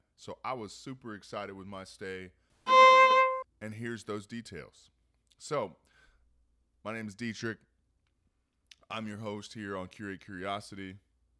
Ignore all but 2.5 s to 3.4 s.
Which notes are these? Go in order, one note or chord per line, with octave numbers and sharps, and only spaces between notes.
C5